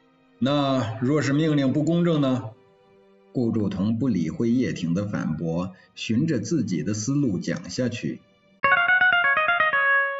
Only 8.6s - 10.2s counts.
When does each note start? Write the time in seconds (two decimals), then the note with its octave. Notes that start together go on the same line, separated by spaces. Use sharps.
8.64 C#5
8.72 F#5
8.77 F5
8.88 F#5
9.01 F#5
9.13 F5
9.24 C#5
9.37 D#5
9.48 F5
9.60 D#5
9.73 C#5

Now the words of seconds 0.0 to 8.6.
：“那若是命令不公正呢？”顾祝同不理会叶挺的反驳，循着自己的思路讲下去。